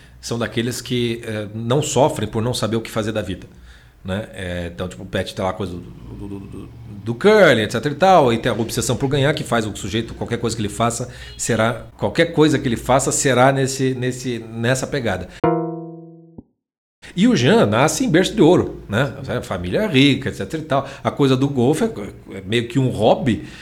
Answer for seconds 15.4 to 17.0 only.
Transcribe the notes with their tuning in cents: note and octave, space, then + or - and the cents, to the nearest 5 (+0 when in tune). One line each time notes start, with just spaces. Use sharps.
E3 +0 F4 +0 A#4 +15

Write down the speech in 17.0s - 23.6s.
E o Jean nasce em berço de ouro, né? Família rica, etc e tal. A coisa do golfe é, é meio que um hobby,